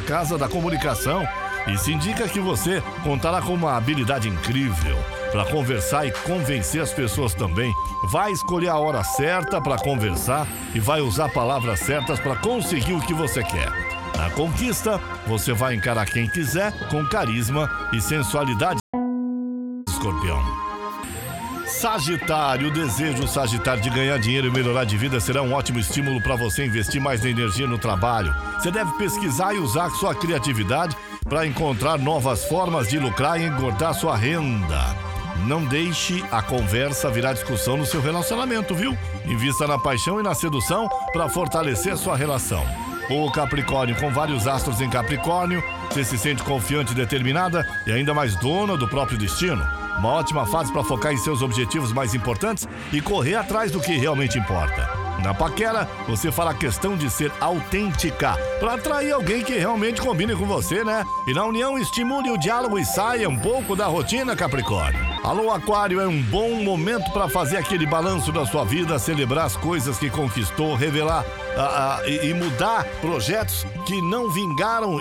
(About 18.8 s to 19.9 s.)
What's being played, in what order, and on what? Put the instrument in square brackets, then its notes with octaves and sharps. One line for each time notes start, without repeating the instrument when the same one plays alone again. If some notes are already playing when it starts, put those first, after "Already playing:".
[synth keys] B3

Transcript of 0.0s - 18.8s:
casa da comunicação. Isso indica que você contará com uma habilidade incrível para conversar e convencer as pessoas também. Vai escolher a hora certa para conversar e vai usar palavras certas para conseguir o que você quer. Na conquista, você vai encarar quem quiser com carisma e sensualidade,